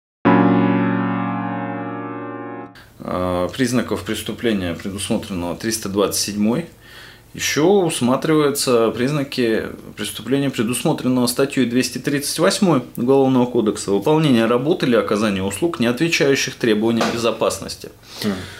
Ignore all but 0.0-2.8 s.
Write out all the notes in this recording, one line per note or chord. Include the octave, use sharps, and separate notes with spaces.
A#2 F#3 C#4 D4 B5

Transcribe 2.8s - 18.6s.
э, признаков преступления, предусмотренного 327 еще усматриваются признаки преступления, предусмотренного статьей 238 Уголовного кодекса выполнение работы или оказание услуг, не отвечающих требованиям безопасности.